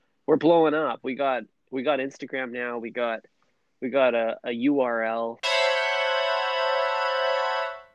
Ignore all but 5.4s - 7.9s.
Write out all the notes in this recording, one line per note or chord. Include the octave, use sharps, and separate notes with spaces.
C5 C#5 E5 F#5 A5 B5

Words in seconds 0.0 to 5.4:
we're blowing up. We got we got Instagram now. We got we got a, a URL.